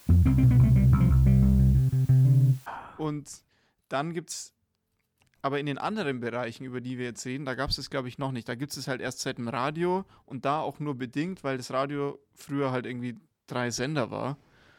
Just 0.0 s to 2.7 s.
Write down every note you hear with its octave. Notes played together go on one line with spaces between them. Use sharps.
F2 B3
C2 C4
C4
B2
B3
C2 A3
B2 G3
C2
F3
C2
C3 G3
C2
C3
C3
C3
C3
D3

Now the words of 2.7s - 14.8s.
Und dann gibt es, aber in den anderen Bereichen, über die wir jetzt reden, da gab es das, glaube ich, noch nicht. Da gibt es halt erst seit dem Radio und da auch nur bedingt, weil das Radio früher halt irgendwie drei Sender war.